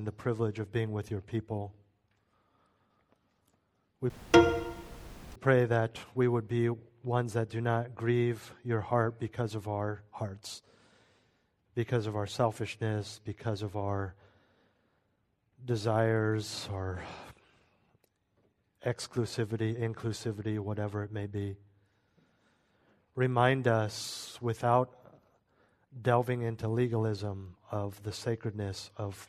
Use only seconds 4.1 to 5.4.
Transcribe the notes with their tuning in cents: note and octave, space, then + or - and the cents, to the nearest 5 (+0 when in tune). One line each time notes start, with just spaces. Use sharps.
F4 -25 A#4 +0